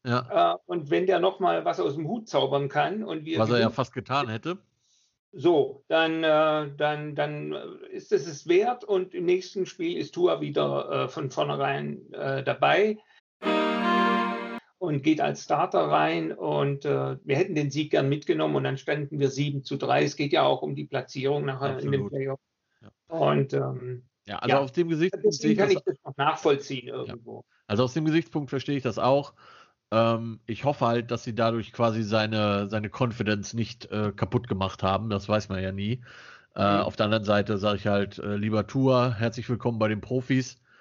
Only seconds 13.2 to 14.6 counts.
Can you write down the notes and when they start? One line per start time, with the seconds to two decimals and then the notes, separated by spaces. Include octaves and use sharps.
13.43 G3 A#3 D#4
13.83 F4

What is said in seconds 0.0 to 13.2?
Ja. Äh, und wenn der nochmal was aus dem Hut zaubern kann und wir. Was er ja fast getan hätte. So, dann, äh, dann, dann ist es es wert und im nächsten Spiel ist Tua wieder äh, von vornherein äh, dabei